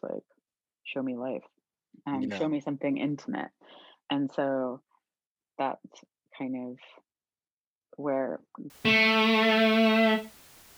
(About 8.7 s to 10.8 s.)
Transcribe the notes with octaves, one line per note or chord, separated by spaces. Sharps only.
A3